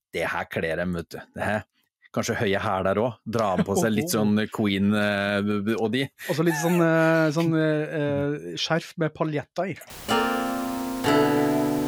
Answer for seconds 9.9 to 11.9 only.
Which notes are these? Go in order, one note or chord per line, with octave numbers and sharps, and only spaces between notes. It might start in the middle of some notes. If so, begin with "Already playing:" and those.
A#3 C4 F4 D5
B2 D3 E4